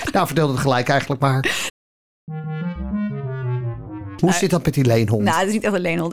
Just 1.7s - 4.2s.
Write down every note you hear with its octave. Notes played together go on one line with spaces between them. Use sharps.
D#3
D#3
F3
C2
G#3
C#3
C3
B2
A#2
G#1
G#2
G2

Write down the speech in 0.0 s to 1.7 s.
Nou, vertel het gelijk eigenlijk maar.